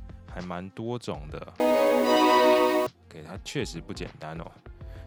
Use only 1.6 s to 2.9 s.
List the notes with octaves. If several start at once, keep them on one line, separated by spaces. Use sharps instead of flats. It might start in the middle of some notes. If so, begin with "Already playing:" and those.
Already playing: B3 D#4 G#4
C#5
B3 D#4 F#4 B5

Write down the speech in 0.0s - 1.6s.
还蛮多种的。